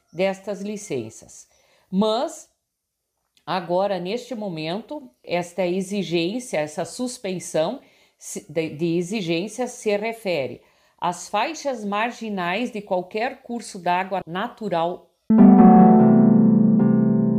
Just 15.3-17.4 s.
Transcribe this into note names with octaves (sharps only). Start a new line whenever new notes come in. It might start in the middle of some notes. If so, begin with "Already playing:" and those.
Already playing: A3
G3 B3
F#3 A3
E3 G3
C3 E3
C3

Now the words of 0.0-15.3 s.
destas licenças. Mas agora, neste momento, esta exigência, essa suspensão de exigência se refere às faixas marginais de qualquer curso d'água natural